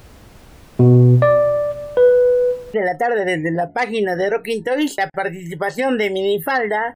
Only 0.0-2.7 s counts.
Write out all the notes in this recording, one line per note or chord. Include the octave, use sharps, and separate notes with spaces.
B2
D5
B4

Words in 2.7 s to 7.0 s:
de la tarde desde la página de Rocking Toys la participación de minifalda.